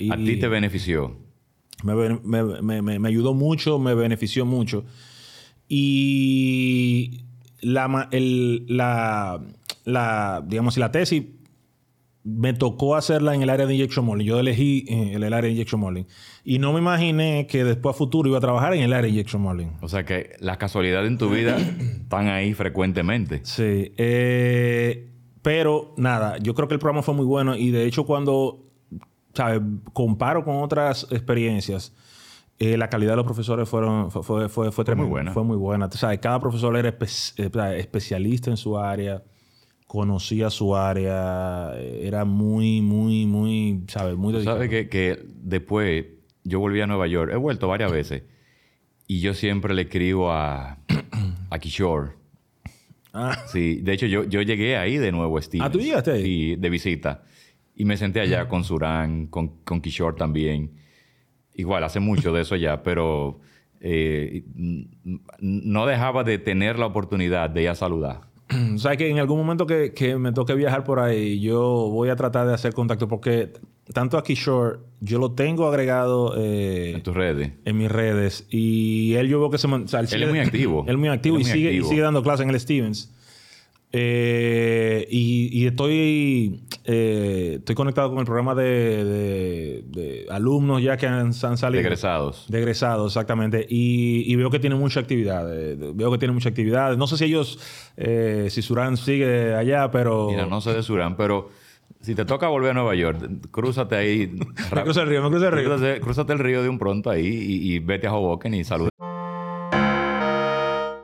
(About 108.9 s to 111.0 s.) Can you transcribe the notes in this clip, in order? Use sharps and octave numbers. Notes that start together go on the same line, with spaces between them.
F3 A4
C#2 C5
A#4 D#5